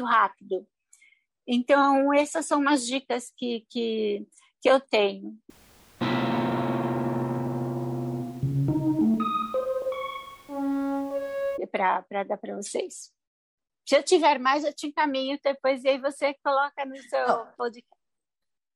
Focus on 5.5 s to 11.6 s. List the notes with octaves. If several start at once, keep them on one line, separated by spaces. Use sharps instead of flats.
C3 B3 E4 F4
C#3
D#4
A3
D#6
C5
C#6
C#4
C#5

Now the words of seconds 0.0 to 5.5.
rápido. Então, essas são umas dicas que, que, que eu tenho